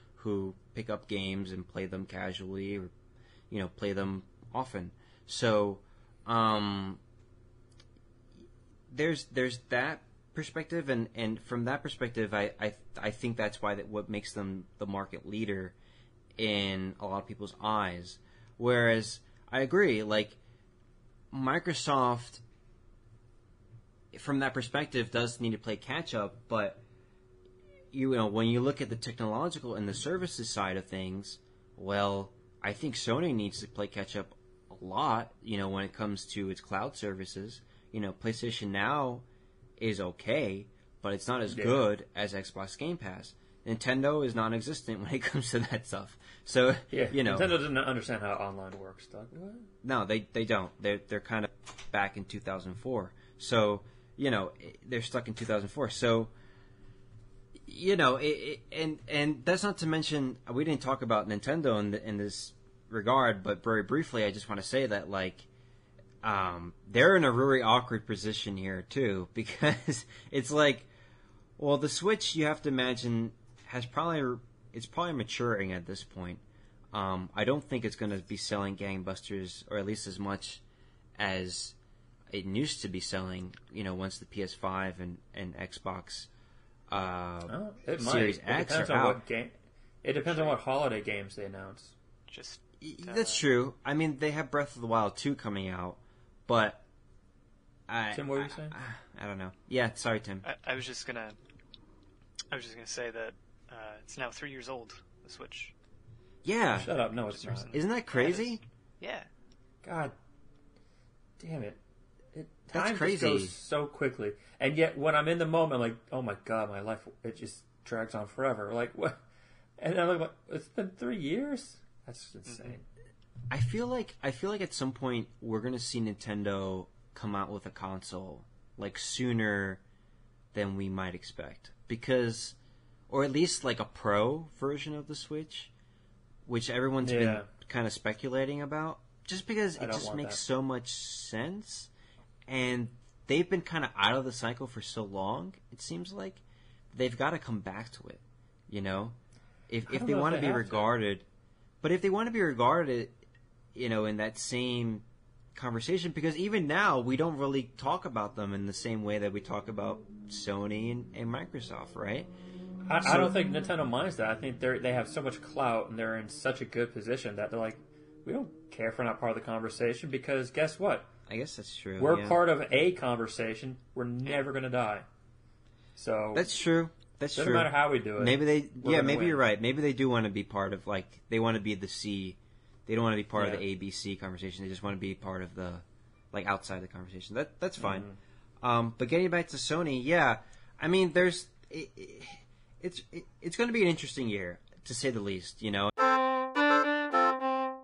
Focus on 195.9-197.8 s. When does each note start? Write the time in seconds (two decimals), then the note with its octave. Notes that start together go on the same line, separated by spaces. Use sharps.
195.98 C4 A4 C5
196.56 D4 B4 D5
196.70 A4 C5
196.85 D4
197.12 C4 F4 A4
197.41 C4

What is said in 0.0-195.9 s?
who pick up games and play them casually or, you know, play them often. So, um, there's, there's that perspective, and, and from that perspective, I, I, I think that's why that what makes them the market leader in a lot of people's eyes. Whereas I agree, like, Microsoft, from that perspective, does need to play catch up, but you know when you look at the technological and the services side of things, well, I think Sony needs to play catch up a lot. You know when it comes to its cloud services. You know PlayStation Now is okay, but it's not as yeah. good as Xbox Game Pass. Nintendo is non-existent when it comes to that stuff. So yeah, you know, Nintendo doesn't understand how online works. Doug. No, they they don't. They're they're kind of back in 2004. So you know eh, they're stuck in 2004. So you know, it, it, and and that's not to mention we didn't talk about Nintendo in the, in this regard, but very briefly, I just want to say that like. Um, they're in a really awkward position here too because it's like, well, the Switch you have to imagine has probably it's probably maturing at this point. Um, I don't think it's going to be selling gangbusters, or at least as much as it used to be selling. You know, once the PS5 and and Xbox uh, oh, it Series might. X it are out. What game, it depends on what holiday games they announce. Just uh, that's true. I mean, they have Breath of the Wild 2 coming out, but I, Tim, what were you saying? I, I, don't know. Yeah, sorry, Tim. I, I was just gonna, I was just gonna say that uh, it's now three years old. The Switch. Yeah. Shut up! No, it's not. Isn't that crazy? Yeah. God, damn it! It That's time crazy. goes so quickly, and yet when I'm in the moment, I'm like, oh my god, my life it just drags on forever. Like what? And I look like it's been three years. That's mm-hmm. I feel like I feel like at some point we're gonna see Nintendo come out with a console like sooner than we might expect because, or at least like a pro version of the Switch, which everyone's yeah. been kind of speculating about, just because it just makes that. so much sense and they've been kind of out of the cycle for so long. It seems like they've got to come back to it. You know, if if they want to be regarded, to. but if they want to be regarded, you know, in that same conversation, because even now we don't really talk about them in the same way that we talk about Sony and, and Microsoft, right? I, so, I, don't think Nintendo minds that. I think they they have so much clout and they're in such a good position that they're like, we don't care if we're not part of the conversation because guess what? I guess that's true. We're yeah. part of a conversation. We're never going to die. So that's true. That's true. doesn't matter how we do it. Maybe they, yeah, maybe win. you're right. Maybe they do want to be part of like they want to be the C. They don't want to be part yeah. of the ABC conversation. They just want to be part of the like outside the conversation. That that's fine. Mm-hmm. Um, but getting back to Sony, yeah, I mean, there's it, it, it's it, it's going to be an interesting year to say the least, you know,